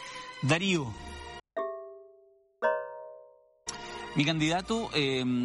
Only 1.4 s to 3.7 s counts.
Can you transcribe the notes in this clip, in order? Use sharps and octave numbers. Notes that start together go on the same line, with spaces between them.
G4 G#4 E5
G#4 B4 C#5 D#5 A#5 C6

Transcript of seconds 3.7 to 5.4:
Mi candidato eh,